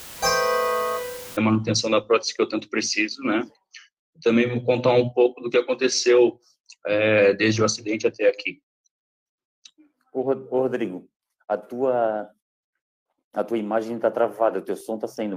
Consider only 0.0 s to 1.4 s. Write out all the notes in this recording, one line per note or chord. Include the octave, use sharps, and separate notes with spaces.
A3 B4 C5 D#5 G5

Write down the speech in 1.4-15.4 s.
a manutenção da prótese que eu tanto preciso, né? Também vou contar um pouco do que aconteceu é, desde o acidente até aqui. Ô, Rodrigo, a tua a tua imagem está travada, o teu som está saindo,